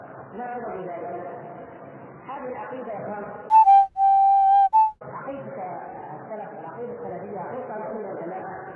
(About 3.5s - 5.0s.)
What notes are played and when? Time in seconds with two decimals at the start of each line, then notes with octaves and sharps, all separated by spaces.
3.51 A5
3.65 G5
3.97 G5
4.73 A5